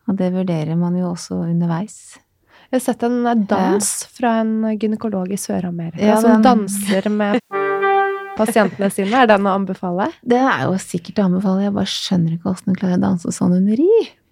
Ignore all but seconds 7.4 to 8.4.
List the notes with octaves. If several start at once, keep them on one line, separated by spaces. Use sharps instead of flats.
D3 G3 G4
G4